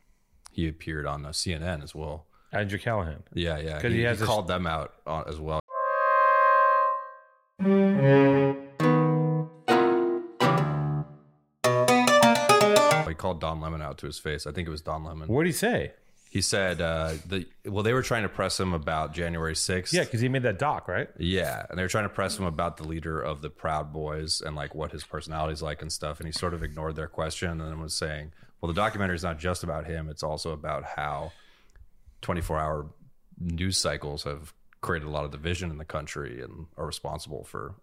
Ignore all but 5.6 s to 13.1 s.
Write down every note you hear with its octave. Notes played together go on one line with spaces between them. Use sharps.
C5 C#5 D#5 C6
G3
C#3
D#3 B3
C4 E4 F4 A#4 D#5 F#5
C#3 E3 D4 G4 G5 B5
D2
B2
B3
D5
A#3
D4
G#4
G#3
D4
D#3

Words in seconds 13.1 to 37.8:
He called Don Lemon out to his face. I think it was Don Lemon. What did he say? He said, uh, the, well, they were trying to press him about January 6th. Yeah, because he made that doc, right? Yeah. And they were trying to press him about the leader of the Proud Boys and like what his personality's like and stuff. And he sort of ignored their question and then was saying, well, the documentary is not just about him. It's also about how 24 hour news cycles have created a lot of division in the country and are responsible for